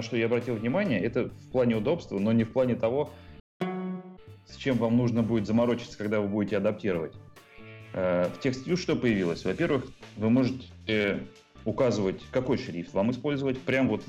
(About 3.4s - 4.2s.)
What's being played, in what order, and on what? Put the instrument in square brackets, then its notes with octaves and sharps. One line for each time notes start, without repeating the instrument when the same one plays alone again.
[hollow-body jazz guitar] F#3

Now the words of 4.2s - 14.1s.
с чем вам нужно будет заморочиться, когда вы будете адаптировать. Э, в текст view что появилось? Во-первых, вы можете э, указывать, какой шрифт вам использовать, прямо вот в